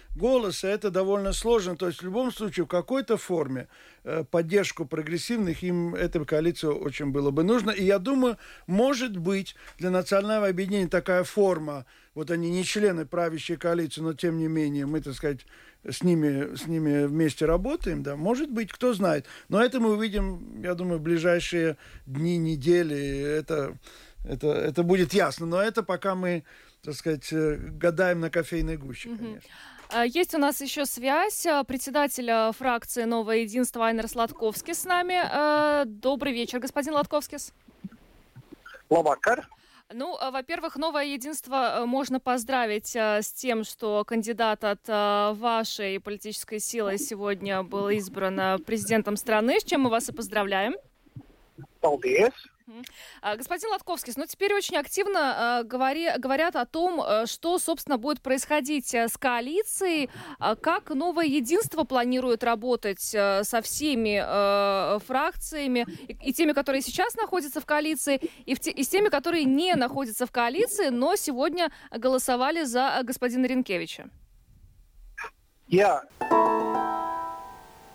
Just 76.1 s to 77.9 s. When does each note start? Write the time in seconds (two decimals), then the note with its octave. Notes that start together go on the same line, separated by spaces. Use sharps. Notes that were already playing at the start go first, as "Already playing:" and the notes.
76.21 A5
76.31 A3 E4 A#5
76.46 A5
76.60 A#5
76.75 G5